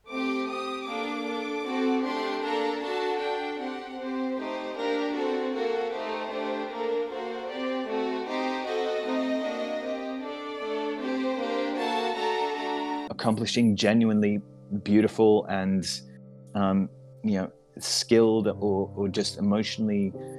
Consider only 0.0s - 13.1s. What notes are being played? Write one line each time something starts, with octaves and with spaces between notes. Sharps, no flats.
A3 C4 G4 D6
C4 G4 D#6
A#3 D4 A4 D6
D4 A4
C4 F#4 A4
A3 D4 G4 C6
A#3 D4 A4 A#5
D4 F#4 A4 A5
D4 A4 G5
C4 G4 F#5
C4 G4 C5
A3 D#4 G4 C5
A#3 D4 G4 A#4
C4 F#4 A4
A#3 F#4 A4
A3 D#4 G4 C5
A3 D4 G4
A#3 D4 A4 A#4
A#3 F#4 A4 C5
C4 G4 D5
A3 C4 F#4 A4
C4 D#4 G4 C5
C4 F#4 A4 D#5
A3 C4 D#4
A#3 D4 F#4
C4 G4
D4 A4 D5
A3 D4 A4
C4 G4 C5
A#3 D4 G4
A#3 F#4 A4 A5
A3 D4 F#4 A4 A#5
A3 D4 F#4 A#5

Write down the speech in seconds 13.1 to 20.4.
accomplishing genuinely beautiful and um, you know skilled or, or just emotionally